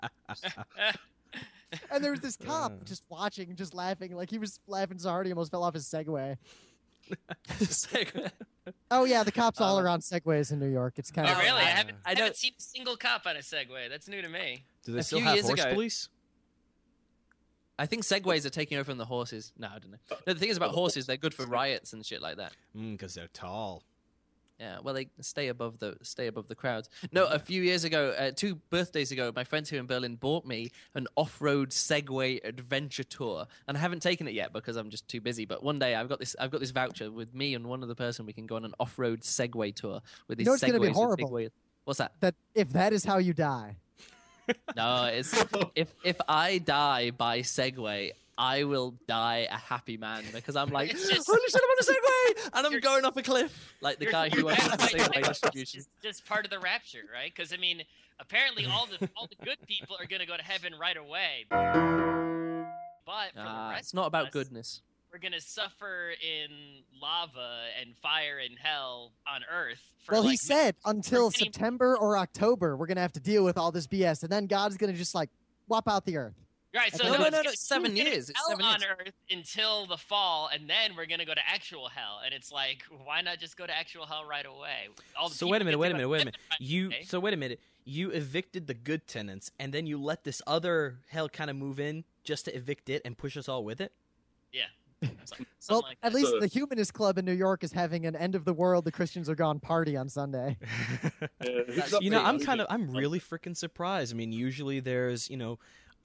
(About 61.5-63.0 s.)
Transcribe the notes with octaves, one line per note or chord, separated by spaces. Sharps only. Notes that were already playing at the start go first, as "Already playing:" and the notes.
F1 F5
E3
E3